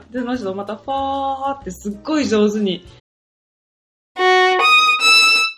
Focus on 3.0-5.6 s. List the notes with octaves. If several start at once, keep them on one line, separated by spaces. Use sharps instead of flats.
F#4
D#6
E6